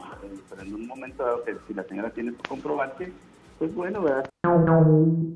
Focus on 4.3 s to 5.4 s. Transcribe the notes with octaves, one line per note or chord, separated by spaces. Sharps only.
F3
E3
E3
D#3
E3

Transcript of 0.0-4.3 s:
Eh, Pero en un momento dado que si la señora tiene su comprobante, pues bueno, ¿verdad?